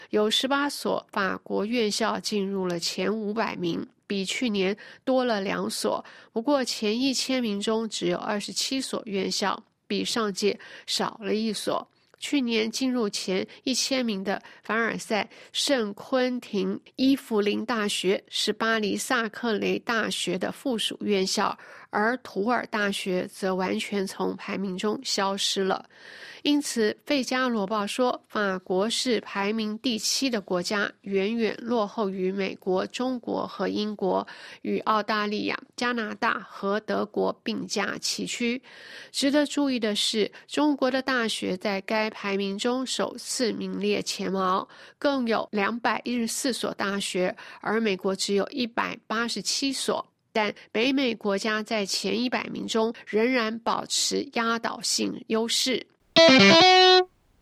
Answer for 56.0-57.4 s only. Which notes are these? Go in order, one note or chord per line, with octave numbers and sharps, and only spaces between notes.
E4
C4
G3
E4
F#4